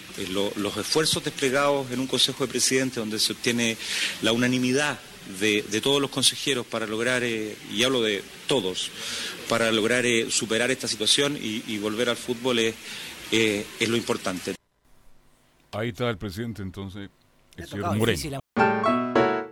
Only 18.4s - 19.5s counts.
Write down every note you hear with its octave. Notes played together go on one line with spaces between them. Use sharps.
A2 G3 G#3 G5 A5 F6
B2 E5 C#6
A#3 E4 F#4 A4 A#4 C#5